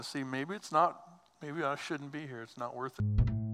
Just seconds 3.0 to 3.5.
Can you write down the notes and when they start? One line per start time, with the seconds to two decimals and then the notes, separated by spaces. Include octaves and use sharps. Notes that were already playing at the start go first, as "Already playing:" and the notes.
Already playing: G#2
3.18 B2
3.27 A2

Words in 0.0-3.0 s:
see. Maybe it's not, maybe I shouldn't be here. It's not worth